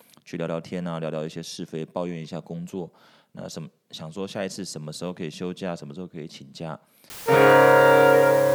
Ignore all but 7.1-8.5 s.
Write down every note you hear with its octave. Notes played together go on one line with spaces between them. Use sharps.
G#2 C#3 A#4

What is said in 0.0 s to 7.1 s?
去聊聊天啊，聊聊一些是非，抱怨一下工作，那什么想说下一次什么时候可以休假，什么时候可以请假？